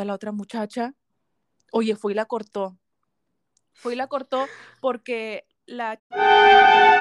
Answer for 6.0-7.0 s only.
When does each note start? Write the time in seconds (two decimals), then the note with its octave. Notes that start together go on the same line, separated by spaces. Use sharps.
6.16 G#4 F#5 G5 A5
6.67 F#5 A5